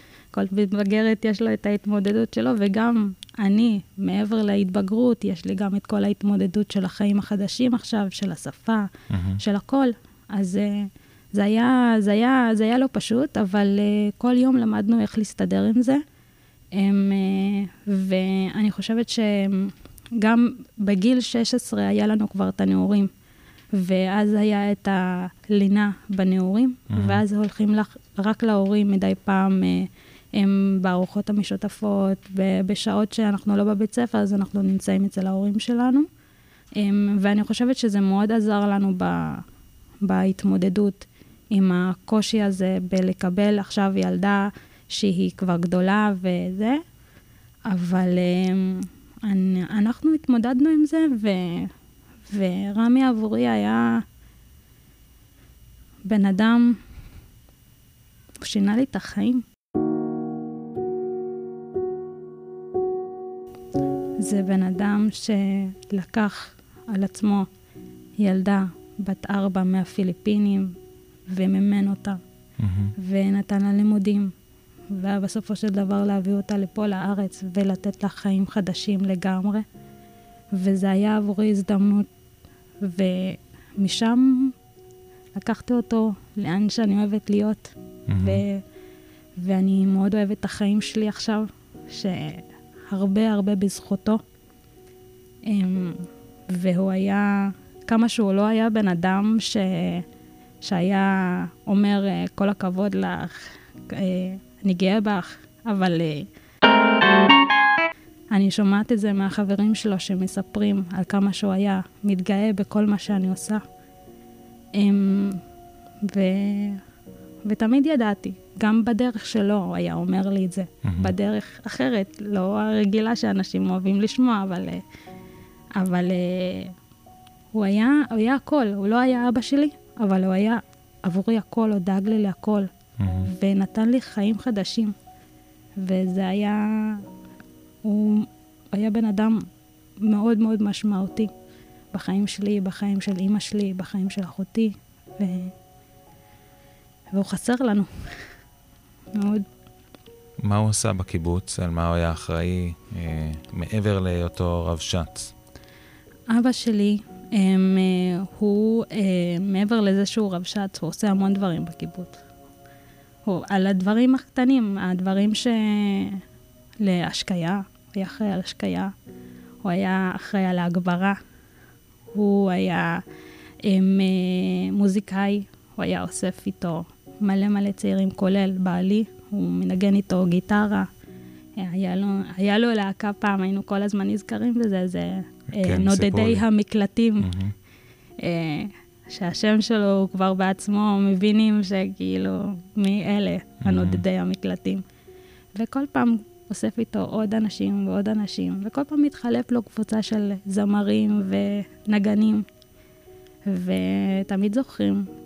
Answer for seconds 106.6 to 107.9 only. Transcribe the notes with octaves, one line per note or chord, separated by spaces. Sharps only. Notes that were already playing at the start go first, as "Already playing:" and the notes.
G#3 A3 C4 A#4
G3 A3 F#4 C5 A5
C#4 A#5 C#6
G#5 C6
E4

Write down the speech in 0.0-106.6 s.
כל מתבגרת יש לו את ההתמודדות שלו, וגם אני, מעבר להתבגרות, יש לי גם את כל ההתמודדות של החיים החדשים עכשיו, של השפה, mm-hmm. של הכל. אז uh, זה היה, זה היה, זה היה לא פשוט, אבל uh, כל יום למדנו איך להסתדר עם זה. Um, uh, ואני חושבת שגם בגיל 16 היה לנו כבר את הנעורים, ואז היה את הלינה בנעורים, mm-hmm. ואז הולכים לך, רק להורים מדי פעם. Uh, הם בארוחות המשותפות, ובשעות שאנחנו לא בבית ספר, אז אנחנו נמצאים אצל ההורים שלנו. הם, ואני חושבת שזה מאוד עזר לנו ב, בהתמודדות עם הקושי הזה בלקבל עכשיו ילדה שהיא כבר גדולה וזה, אבל הם, אני, אנחנו התמודדנו עם זה, ו, ורמי עבורי היה בן אדם, הוא שינה לי את החיים. זה בן אדם שלקח על עצמו ילדה בת ארבע מהפיליפינים ומימן אותה, mm-hmm. ונתן לה לימודים, ובסופו של דבר להביא אותה לפה לארץ ולתת לה חיים חדשים לגמרי. וזה היה עבורי הזדמנות, ומשם לקחתי אותו לאן שאני אוהבת להיות, mm-hmm. ו... ואני מאוד אוהבת את החיים שלי עכשיו, ש... הרבה הרבה בזכותו. אמ, והוא היה, כמה שהוא לא היה בן אדם ש, שהיה אומר, אה, כל הכבוד לך, אה, אני גאה בך, אבל אה,